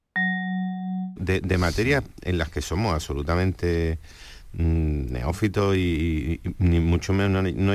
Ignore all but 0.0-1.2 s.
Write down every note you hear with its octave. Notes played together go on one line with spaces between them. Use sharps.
F#3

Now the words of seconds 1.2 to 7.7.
de, de materias en las que somos absolutamente mm, neófitos y, ni mucho menos, no,